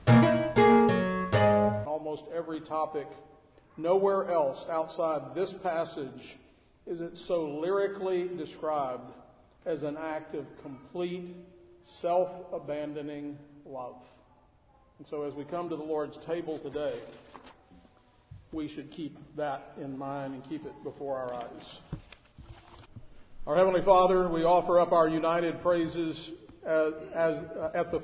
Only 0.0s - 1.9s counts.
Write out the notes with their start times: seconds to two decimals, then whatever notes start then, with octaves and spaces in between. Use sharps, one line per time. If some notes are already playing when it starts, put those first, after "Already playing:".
0.07 B2 E3 A#3
0.22 D#4 E4
0.56 A#3 G#4
0.89 F#3
1.32 G#2 G#3 D5